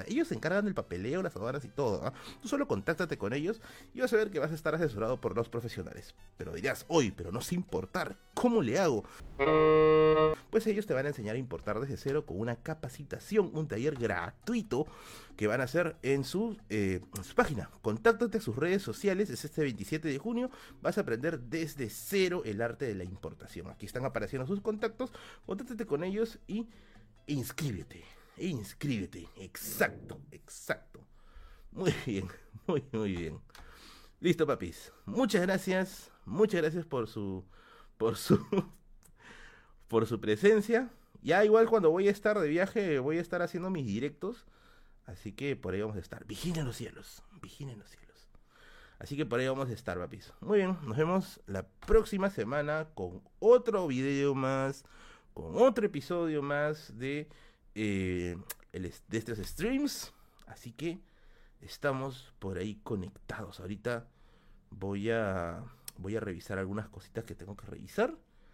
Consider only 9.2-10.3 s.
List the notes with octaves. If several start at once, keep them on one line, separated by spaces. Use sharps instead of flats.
C#3
D#3
D#3